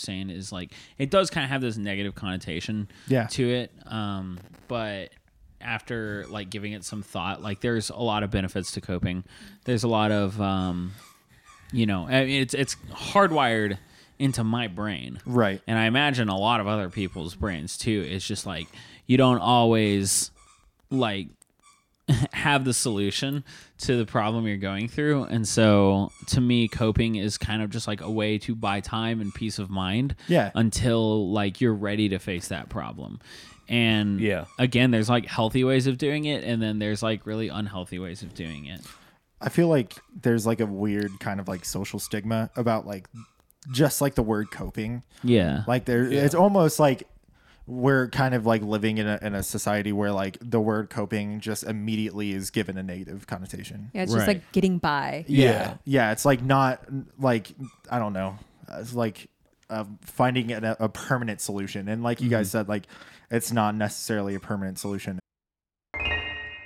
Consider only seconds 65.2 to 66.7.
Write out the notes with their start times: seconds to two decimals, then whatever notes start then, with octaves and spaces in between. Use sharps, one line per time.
65.94 C7
66.00 D#7
66.05 F7
66.11 A#6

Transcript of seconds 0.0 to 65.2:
saying is like it does kind of have this negative connotation Yeah. to it um but after like giving it some thought like there's a lot of benefits to coping there's a lot of um you know I mean, it's it's hardwired into my brain Right. and I imagine a lot of other people's brains too. It's just like you don't always like have the solution to the problem you're going through. And so to me, coping is kind of just like a way to buy time and peace of mind Yeah. until like you're ready to face that problem. And Yeah. again, there's like healthy ways of doing it, and then there's like really unhealthy ways of doing it. I feel like there's like a weird kind of like social stigma about like just like the word coping. Yeah. Like there, it's almost like we're kind of like living in a, in a society where like the word coping just immediately is given a negative connotation. Yeah, it's just Right. like getting by. Yeah. Yeah. It's like not like, I don't know. It's like uh, finding a, a permanent solution. And like you guys said, like it's not necessarily a permanent solution.